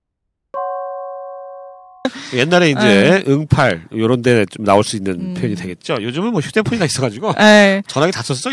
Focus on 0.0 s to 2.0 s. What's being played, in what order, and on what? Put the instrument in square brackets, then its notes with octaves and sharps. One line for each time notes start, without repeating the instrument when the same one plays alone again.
[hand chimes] C#5 [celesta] F#5 C6 C#6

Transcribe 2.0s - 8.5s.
옛날에 이제 응팔, 요런 데 좀 나올 수 있는 음. 표현이 되겠죠. 요즘은 뭐 휴대폰이 다 있어가지고, 에, 전화기 다 썼어?